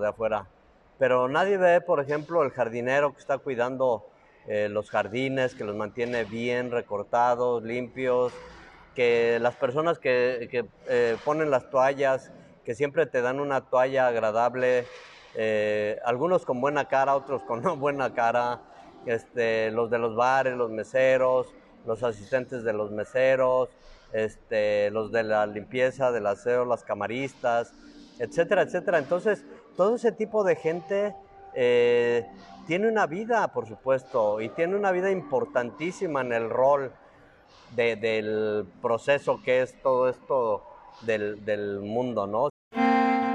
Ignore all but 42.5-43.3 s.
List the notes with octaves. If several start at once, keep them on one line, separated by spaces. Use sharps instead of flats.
A#3 C4